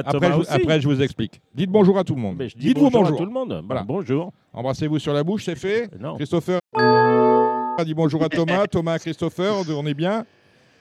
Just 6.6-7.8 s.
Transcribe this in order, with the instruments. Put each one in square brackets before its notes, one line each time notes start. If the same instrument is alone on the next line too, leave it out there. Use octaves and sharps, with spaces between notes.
[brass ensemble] B2 A4 [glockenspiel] A5 D#6 G#6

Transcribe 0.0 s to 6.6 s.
Thomas après, aussi. Je, après, je vous explique. Dites bonjour à tout le monde. Dites-vous bonjour, à tout le monde. Voilà. Bonjour. Embrassez-vous sur la bouche, c'est fait. Christopher